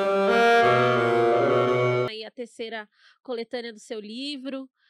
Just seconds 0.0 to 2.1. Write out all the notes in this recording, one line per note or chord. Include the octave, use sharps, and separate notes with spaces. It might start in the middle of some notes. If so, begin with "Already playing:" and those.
Already playing: G3
A#3
B2
A#2
B2
C#3
B2
B2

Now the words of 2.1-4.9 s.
aí a terceira coletânea do seu livro.